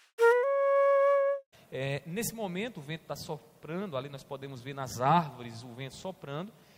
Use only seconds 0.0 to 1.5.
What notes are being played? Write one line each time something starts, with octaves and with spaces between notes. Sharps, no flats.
A#4
B4
C#5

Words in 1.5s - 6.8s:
É, nesse momento o vento está soprando, ali nós podemos ver nas árvores o vento soprando.